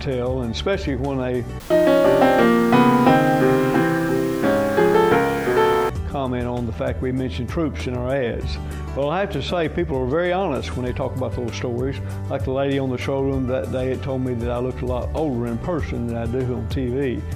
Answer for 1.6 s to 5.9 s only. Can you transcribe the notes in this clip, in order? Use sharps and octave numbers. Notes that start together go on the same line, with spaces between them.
F3 D#4
C#4
C3 D4
C4
F3 A#3
C#3 B3
D#3 C4
C3
E3 C4
C3
G#2 C#4
F3 G#4
A4
C#2 A#4
B2
A4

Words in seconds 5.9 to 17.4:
comment on the fact we mention troops in our ads. Well, I have to say, people are very honest when they talk about those stories. Like the lady on the showroom that day had told me that I looked a lot older in person than I do on TV.